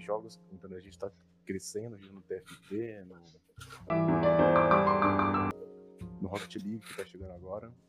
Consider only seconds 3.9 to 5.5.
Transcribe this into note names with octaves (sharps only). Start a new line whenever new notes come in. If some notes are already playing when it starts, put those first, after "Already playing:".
Already playing: E3 G3 E5 D6
E2
D5
E2 C5
D6
G3 D6
C6
G2 D6
D6
E6